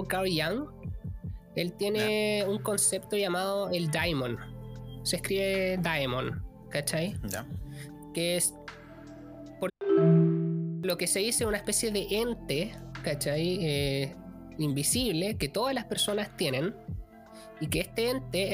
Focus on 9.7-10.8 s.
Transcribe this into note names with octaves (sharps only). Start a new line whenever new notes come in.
G4
E4
E3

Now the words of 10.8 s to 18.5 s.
lo que se dice, una especie de ente, ¿cachai? Eh, invisible que todas las personas tienen y que este ente